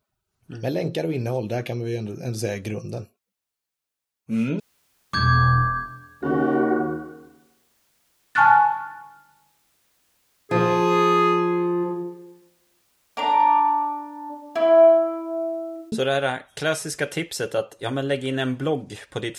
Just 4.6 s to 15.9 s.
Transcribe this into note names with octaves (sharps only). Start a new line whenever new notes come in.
E1 D6 G6 G#6
D#2 C#3 F#4
G#5 A5 C#6 F6 F#6 A6
F3 G#4
D4 A#5 D6
E4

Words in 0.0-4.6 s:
Mm. Men länkar och innehåll, där kan vi ju ändå, ändå säga grunden. Mm.